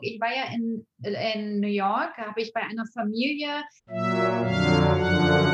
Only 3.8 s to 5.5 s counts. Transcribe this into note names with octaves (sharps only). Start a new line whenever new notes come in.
A#2 F#3 E5
F2 D3 F#3 F5
F#2 D3 F3 F#5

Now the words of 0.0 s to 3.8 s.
Ich war ja in, in New York, habe ich bei einer Familie